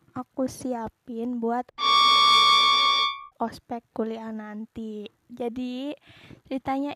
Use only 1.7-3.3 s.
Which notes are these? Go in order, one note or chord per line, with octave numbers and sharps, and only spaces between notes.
C#6 D6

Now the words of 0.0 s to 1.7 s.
aku siapin buat